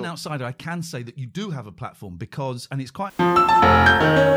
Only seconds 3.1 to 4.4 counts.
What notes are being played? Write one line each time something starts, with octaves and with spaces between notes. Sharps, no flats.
F3
E6
A5
F1
G6
D#3
C#4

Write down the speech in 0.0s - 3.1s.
an outsider, I can say that you do have a platform because, and it's quite